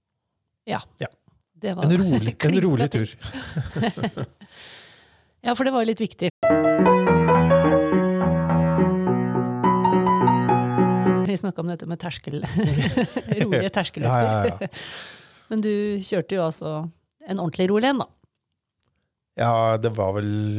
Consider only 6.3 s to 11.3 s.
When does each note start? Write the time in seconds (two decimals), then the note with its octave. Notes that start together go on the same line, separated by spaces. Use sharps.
6.43 E5
6.50 D#3
6.64 E5
6.79 F#3
6.86 B4
7.07 E2 A#4
7.28 B4
7.35 E2
7.50 C#5
7.64 D#3
7.71 C#5
7.92 F#3
8.21 E2
8.50 E2
8.78 F#3
9.07 B2
9.35 B2
9.63 F#3 B5
9.84 A#5
9.92 F#3
10.06 B5
10.21 B2
10.27 A#5
10.49 B2 G#5
10.78 F#3
11.06 F#3